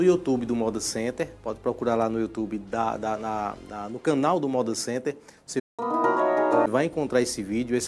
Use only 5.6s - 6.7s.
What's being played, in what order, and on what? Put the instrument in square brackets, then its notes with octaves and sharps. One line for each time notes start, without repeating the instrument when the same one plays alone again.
[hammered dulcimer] A#3 B3
D#3 E4
F3 F#3 A#4 B5
C#5 D#5 E5
D#4 G#4
A#2 F#3 D4 A#4